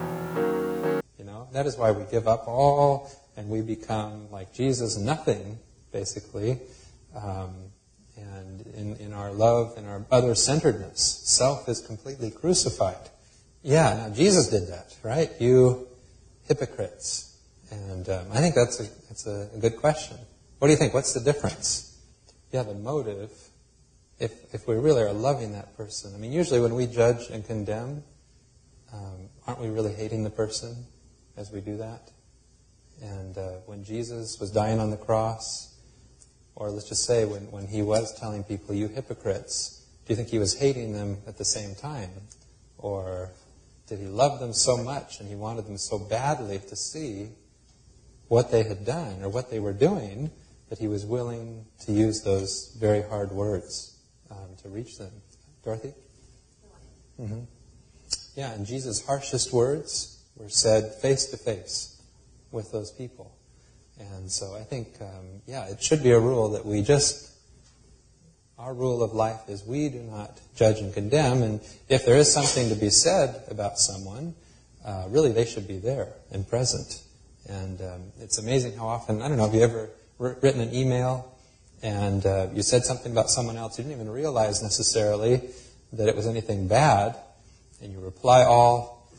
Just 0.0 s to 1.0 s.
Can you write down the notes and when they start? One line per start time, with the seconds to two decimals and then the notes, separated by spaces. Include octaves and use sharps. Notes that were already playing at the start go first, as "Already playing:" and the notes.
Already playing: F1 E2 B2
0.35 D#2 D#3 F#3 A#3 C#4
0.83 D#3 F#3 A#3 C#4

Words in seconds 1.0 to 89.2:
You know, that is why we give up all and we become like Jesus, nothing, basically. Um, and in, in our love and our other centeredness, self is completely crucified. Yeah, now Jesus did that, right? You hypocrites. And um, I think that's a, that's a good question. What do you think? What's the difference? Yeah, the motive. If, if we really are loving that person. I mean, usually when we judge and condemn, um, aren't we really hating the person as we do that? And uh, when Jesus was dying on the cross, or let's just say when, when he was telling people, you hypocrites, do you think he was hating them at the same time? Or did he love them so much and he wanted them so badly to see what they had done or what they were doing that he was willing to use those very hard words um, to reach them? Dorothy? Mm-hmm. Yeah, and Jesus' harshest words were said face to face with those people. And so I think, um, yeah, it should be a rule that we just, our rule of life is we do not judge and condemn. And if there is something to be said about someone, uh, really they should be there and present. And um, it's amazing how often, I don't know, have you ever written an email and uh, you said something about someone else, you didn't even realize necessarily that it was anything bad, and you reply all